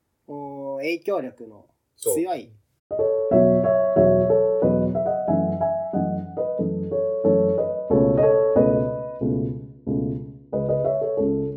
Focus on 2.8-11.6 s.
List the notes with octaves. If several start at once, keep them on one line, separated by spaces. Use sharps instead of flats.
D#5
A4 C#5
E2 B2 F#3 C#5 E5
C#5 E5
E2 B2 F#3 C#5 E5
A4 C#5
E2 B2 F#3 B4 D#5
E5
D#5 F#5
F#2 E3 A3 E5 G#5
E5 G#5
F#2 E3 A3 D#5 F#5
B4 D#5
F#2 E3 A3 A4
A4 C#5
F#2 E3 A3 A4 C#5
B4 D#5
C#2 B2 A3 A4 C#5
D#5
A4 C#5
C#2 B2 A3 B4 D#5
C#2 B2 A3
C#2 B2 A3
C#2 C#3 G#3 B4 D#5
B4 D#5
C#5 E5
A4 C#5
C#2 C#3 G#3 A4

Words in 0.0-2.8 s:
お影響力の強い、